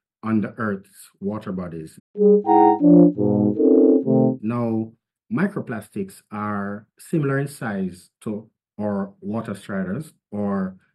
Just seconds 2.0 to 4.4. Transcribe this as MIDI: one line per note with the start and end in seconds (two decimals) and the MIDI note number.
2.18 2.35 55
2.18 2.35 68
2.47 2.73 44
2.47 2.73 64
2.47 2.73 68
2.47 2.73 78
2.47 2.73 79
2.47 2.73 82
2.81 3.06 53
2.81 3.06 61
2.81 3.06 62
3.18 3.47 44
3.18 3.47 47
3.57 3.97 60
3.57 3.97 61
3.57 3.97 63
3.57 3.97 65
3.57 3.97 69
3.57 3.97 70
4.06 4.29 48
4.06 4.29 51
4.06 4.29 57